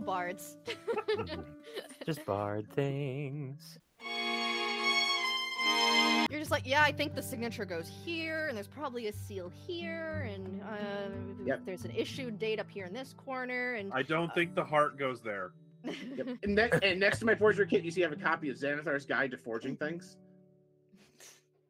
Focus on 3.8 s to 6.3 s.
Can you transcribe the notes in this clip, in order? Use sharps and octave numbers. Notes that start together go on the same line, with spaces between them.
A#3 F4 G#4 C#6
C#6
C6
A#3 D#4 G#4 C6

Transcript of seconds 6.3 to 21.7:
You're just like, yeah, I think the signature goes here, and there's probably a seal here, and uh, Yep. there's an issued date up here in this corner, and I don't think the heart goes there. Yep. And, ne- and next to my forgery kit, you see I have a copy of Xanathar's Guide to Forging Things.